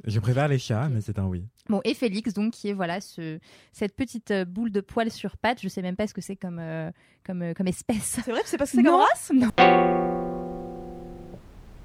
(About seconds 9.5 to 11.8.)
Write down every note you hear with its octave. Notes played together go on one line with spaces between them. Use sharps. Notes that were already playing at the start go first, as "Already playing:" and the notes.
F3 B3 F#4 G4 C#5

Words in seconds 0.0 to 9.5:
Je préfère les chats, mais c'est un oui. Bon, et Félix, donc, qui est voilà ce, cette petite euh, boule de poils sur pattes. Je sais même pas ce que c'est comme, euh, comme, euh, comme espèce. C'est vrai que c'est parce que c'est comme race non.